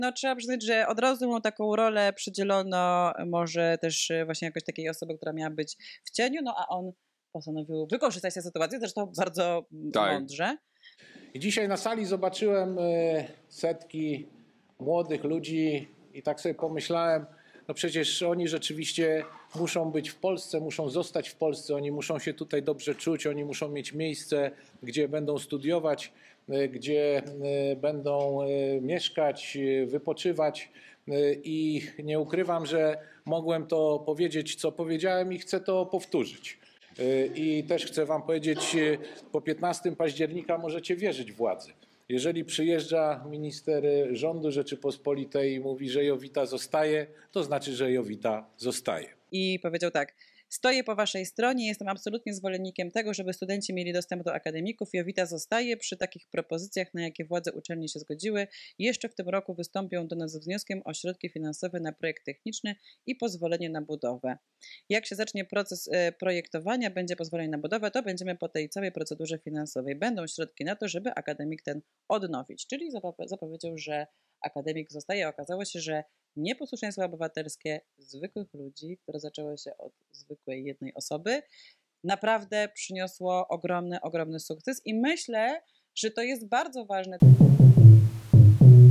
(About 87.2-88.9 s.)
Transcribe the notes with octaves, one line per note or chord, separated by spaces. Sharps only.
B2
C#3
B2
A2
G#2
B2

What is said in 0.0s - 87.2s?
no trzeba przyznać, że od razu mu taką rolę przydzielono może też e, właśnie jakoś takiej osoby, która miała być w cieniu, no a on postanowił wykorzystać tę sytuację, zresztą bardzo Tak. mądrze. I dzisiaj na sali zobaczyłem e, setki młodych ludzi i tak sobie pomyślałem, no przecież oni rzeczywiście muszą być w Polsce, muszą zostać w Polsce, oni muszą się tutaj dobrze czuć, oni muszą mieć miejsce, gdzie będą studiować, e, gdzie e, będą e, mieszkać, wypoczywać. I nie ukrywam, że mogłem to powiedzieć, co powiedziałem i chcę to powtórzyć. I też chcę Wam powiedzieć, po 15 października możecie wierzyć władzy. Jeżeli przyjeżdża minister rządu Rzeczypospolitej i mówi, że Jowita zostaje, to znaczy, że Jowita zostaje. i powiedział tak. Stoję po waszej stronie, jestem absolutnie zwolennikiem tego, żeby studenci mieli dostęp do akademików. Jowita zostaje przy takich propozycjach, na jakie władze uczelni się zgodziły. Jeszcze w tym roku wystąpią do nas z wnioskiem o środki finansowe na projekt techniczny i pozwolenie na budowę. Jak się zacznie proces e, projektowania, będzie pozwolenie na budowę, to będziemy po tej całej procedurze finansowej. Będą środki na to, żeby akademik ten odnowić. Czyli zapowiedział, że akademik zostaje. Okazało się, że nieposłuszeństwo obywatelskie zwykłych ludzi, które zaczęło się od zwykłej jednej osoby, naprawdę przyniosło ogromny, ogromny sukces i myślę, że to jest bardzo ważne